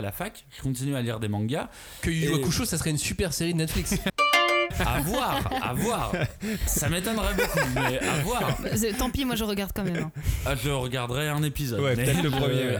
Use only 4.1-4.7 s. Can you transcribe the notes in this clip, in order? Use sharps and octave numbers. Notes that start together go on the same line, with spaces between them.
D5
F4
D5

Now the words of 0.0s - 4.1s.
à la fac. Je continuais à lire des mangas. Que Yu Hakusho, ça serait une super série de Netflix.